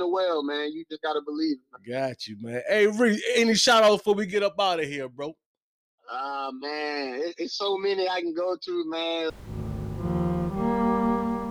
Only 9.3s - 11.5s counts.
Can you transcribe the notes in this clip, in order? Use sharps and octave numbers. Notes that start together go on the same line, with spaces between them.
G#1 D2
D#2 F3
G3 A#3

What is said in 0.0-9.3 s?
the well, man. You just gotta believe it. Got you, man. Hey, Reed, any shout outs before we get up out of here, bro? Ah, man, it, it's so many I can go to, man.